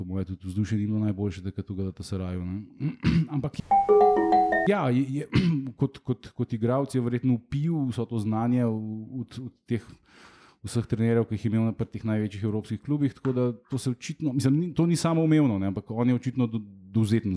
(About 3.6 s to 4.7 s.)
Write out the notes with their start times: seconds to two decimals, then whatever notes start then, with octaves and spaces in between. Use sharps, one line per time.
3.71 G5
3.89 G#4
4.01 F#5
4.16 E4
4.32 F#5
4.52 E5